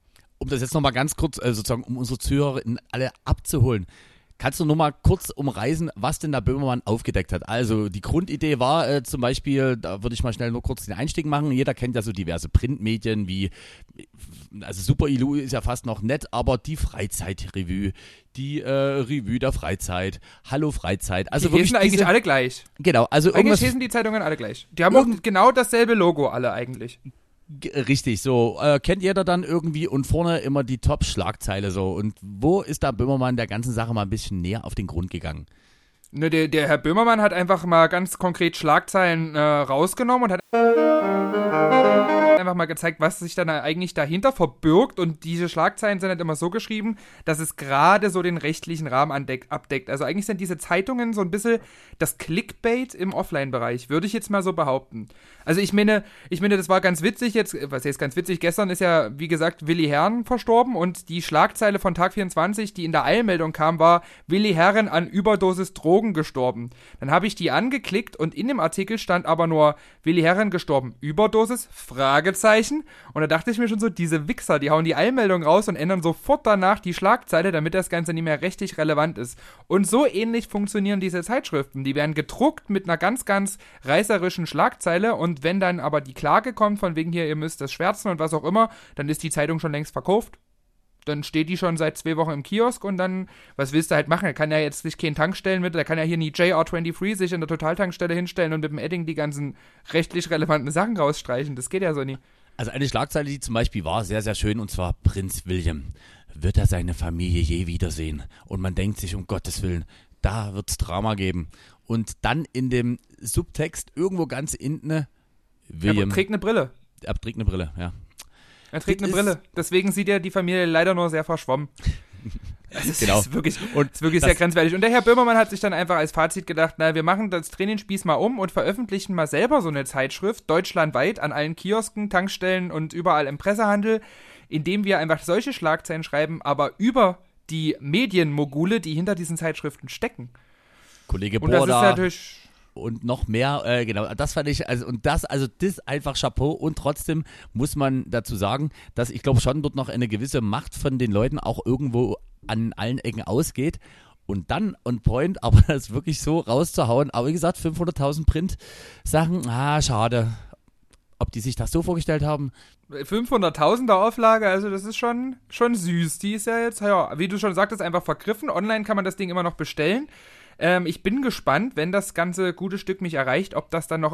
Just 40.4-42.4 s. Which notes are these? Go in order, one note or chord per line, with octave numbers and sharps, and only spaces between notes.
A#3
D#4
G3
G#3
D#3
C4
G#3
D#4
D#4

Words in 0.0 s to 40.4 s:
um das jetzt nochmal ganz kurz, äh, sozusagen, um unsere Zuhörer alle abzuholen. Kannst du nur mal kurz umreißen, was denn der Böhmermann aufgedeckt hat? Also die Grundidee war äh, zum Beispiel, da würde ich mal schnell nur kurz den Einstieg machen. Jeder kennt ja so diverse Printmedien wie, also Super Ilu ist ja fast noch nett, aber die Freizeitrevue, die äh, Revue der Freizeit, Hallo Freizeit. Also die wirklich eigentlich diese, alle gleich. Genau, also Eigentlich heißen die Zeitungen alle gleich. Die haben auch genau dasselbe Logo alle eigentlich. G- Richtig, so. Äh, kennt jeder dann irgendwie und vorne immer die Top-Schlagzeile so. Und wo ist da Böhmermann der ganzen Sache mal ein bisschen näher auf den Grund gegangen? Ne, der, der Herr Böhmermann hat einfach mal ganz konkret Schlagzeilen äh, rausgenommen und hat